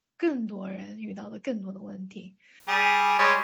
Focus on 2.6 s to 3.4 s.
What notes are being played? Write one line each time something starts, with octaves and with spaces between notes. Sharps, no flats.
G3 G#4
G3 G#3 C#5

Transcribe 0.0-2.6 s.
更多人遇到的更多的问题。